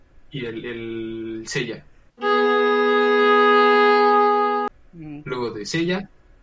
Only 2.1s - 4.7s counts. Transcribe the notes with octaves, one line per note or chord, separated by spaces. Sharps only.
B3 G#4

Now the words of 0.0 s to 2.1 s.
y el, el Seiya.